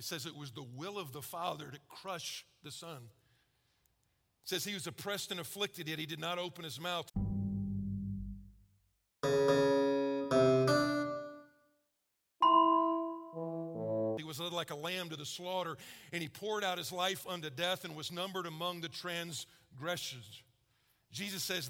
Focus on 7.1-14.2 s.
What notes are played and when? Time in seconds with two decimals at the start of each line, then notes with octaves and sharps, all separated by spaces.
7.16 G#1 G2 G3
9.24 C#3
9.49 C#3
10.31 C3
10.68 D4
12.42 E4 B5 C6
13.34 E3
13.75 A2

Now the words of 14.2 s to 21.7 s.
He was led like a lamb to the slaughter, and he poured out his life unto death and was numbered among the transgressors. Jesus says,